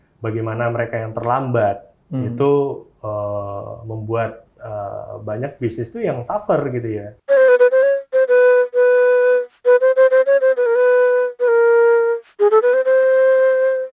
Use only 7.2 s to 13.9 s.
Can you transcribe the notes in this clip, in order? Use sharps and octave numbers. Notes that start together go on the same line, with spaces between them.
C#5
C5
B4
B4
C5
C#5
C5
B4
B4
B4
C5
C5
C5
C#5
C5
B4
A#4
B4
B4
A#4
G#4
A4
B4
C5
C5